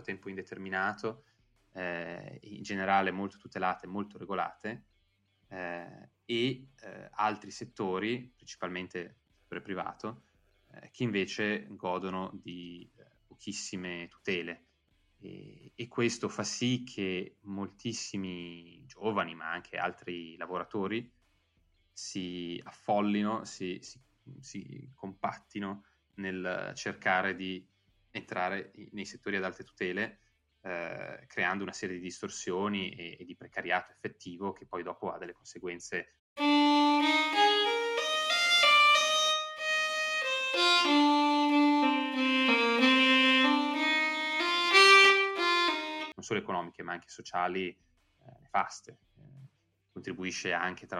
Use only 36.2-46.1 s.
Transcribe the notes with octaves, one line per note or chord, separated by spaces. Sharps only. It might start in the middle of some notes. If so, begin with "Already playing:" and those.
D4
D#4
G#4
A#4
D#5
F5
D5
D#5
D#5
C5
F4
D4
D4
C4
C4
A#3
C4
D4
D#4
F4
G4
F4
D#4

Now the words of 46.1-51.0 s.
non solo economiche ma anche sociali eh, nefaste. Eh, contribuisce anche tra